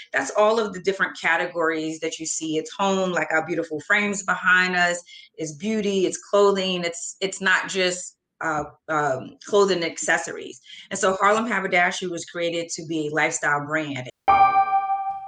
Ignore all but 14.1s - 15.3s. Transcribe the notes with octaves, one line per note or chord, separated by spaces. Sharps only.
G5 D6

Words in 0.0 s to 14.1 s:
that's all of the different categories that you see. It's home, like our beautiful frames behind us, it's beauty, it's clothing, it's it's not just uh, um, clothing accessories. And so Harlem Haberdashery was created to be a lifestyle brand.